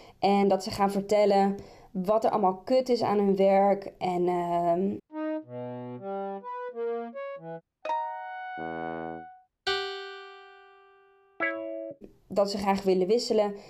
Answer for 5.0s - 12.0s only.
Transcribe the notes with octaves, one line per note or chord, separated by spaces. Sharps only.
D#4
B2
G3
B4
A#3
C#5
E3
D#5 F#5 A#5
E2
G4 F#5
E4 C#5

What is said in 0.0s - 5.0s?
En dat ze gaan vertellen wat er allemaal kut is aan hun werk en uh,